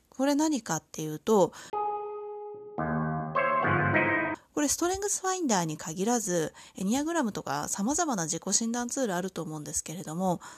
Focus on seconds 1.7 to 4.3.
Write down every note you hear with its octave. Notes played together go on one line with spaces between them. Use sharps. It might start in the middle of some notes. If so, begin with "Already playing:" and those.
G#4
D#2
C5 C#5 E5
G1 G#2 F3 B3 F#5
D#4 E4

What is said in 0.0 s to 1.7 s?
これ何かっていうと、